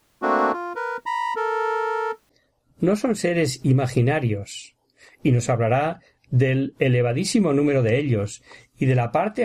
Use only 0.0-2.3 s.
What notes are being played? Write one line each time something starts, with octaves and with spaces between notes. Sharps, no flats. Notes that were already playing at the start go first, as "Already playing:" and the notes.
A3 A#3 C4 D4 F#4
F4
A#4 B4
A#5 B5
A4 A#4